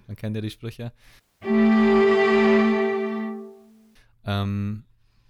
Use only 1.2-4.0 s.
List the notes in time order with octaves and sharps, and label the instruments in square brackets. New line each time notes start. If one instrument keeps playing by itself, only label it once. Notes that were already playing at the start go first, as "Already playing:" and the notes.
[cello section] A3 G4